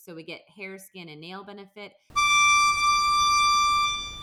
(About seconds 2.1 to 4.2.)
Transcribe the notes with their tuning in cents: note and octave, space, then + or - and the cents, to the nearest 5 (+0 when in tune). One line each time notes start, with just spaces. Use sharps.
D6 +0
D6 +5